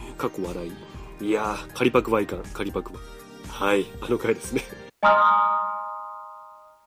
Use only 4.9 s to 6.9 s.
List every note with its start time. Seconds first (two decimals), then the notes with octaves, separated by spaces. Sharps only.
5.03 D#5 G#5 A#5 C6 D#6 F6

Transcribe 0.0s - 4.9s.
過去笑い。いやー、仮パクバイカン、仮パク。はい、あの回ですね。